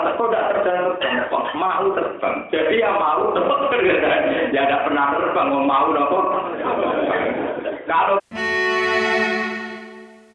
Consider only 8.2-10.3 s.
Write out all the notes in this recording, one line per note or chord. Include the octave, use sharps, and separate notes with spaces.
A3 F#4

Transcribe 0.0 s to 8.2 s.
terbang tidak terbang terbang, mau terbang. Jadi yang mau terbang ya tidak pernah terbang, mau apa? Kalau